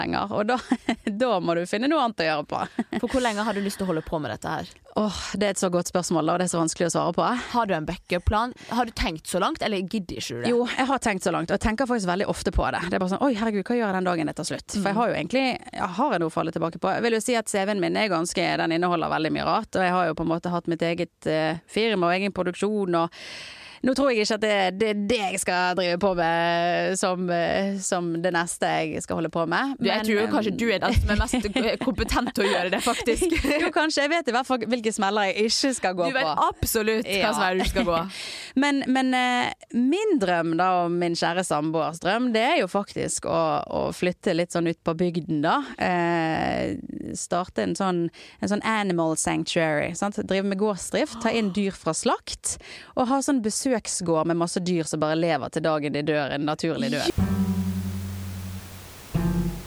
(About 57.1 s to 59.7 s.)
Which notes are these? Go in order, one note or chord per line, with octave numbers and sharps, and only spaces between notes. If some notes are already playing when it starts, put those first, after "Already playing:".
F#2 F#3 G3
F#1 E3 F3